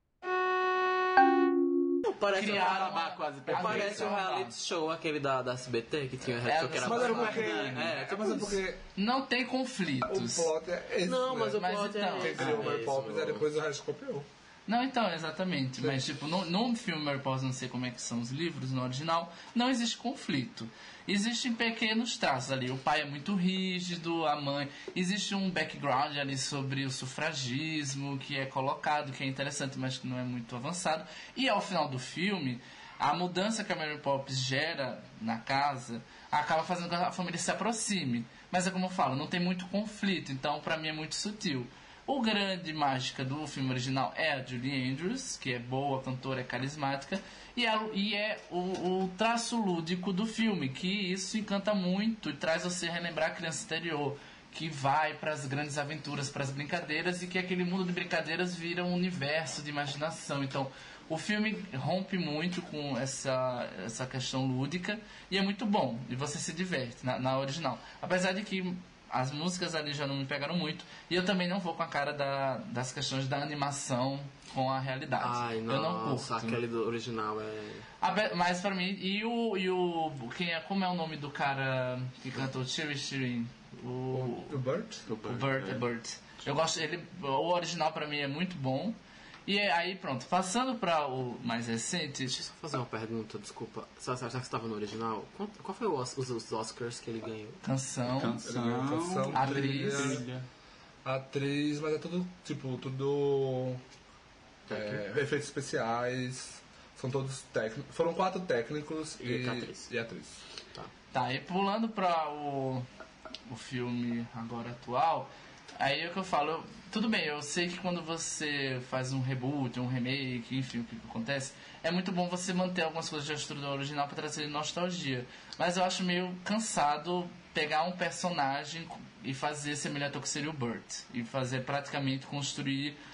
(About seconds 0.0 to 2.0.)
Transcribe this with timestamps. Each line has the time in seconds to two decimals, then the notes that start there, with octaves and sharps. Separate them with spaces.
0.25 F#4
1.17 C#4 F4 G5